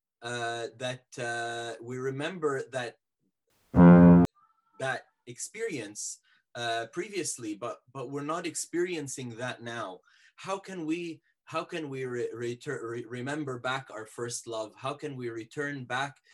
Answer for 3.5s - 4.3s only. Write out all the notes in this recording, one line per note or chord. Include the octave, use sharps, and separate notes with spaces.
F2